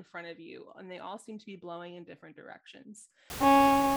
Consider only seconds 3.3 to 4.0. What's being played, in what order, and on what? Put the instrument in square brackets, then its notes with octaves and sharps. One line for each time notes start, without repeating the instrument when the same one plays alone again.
[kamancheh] C#4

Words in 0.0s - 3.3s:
front of you, and they all seem to be blowing in different directions.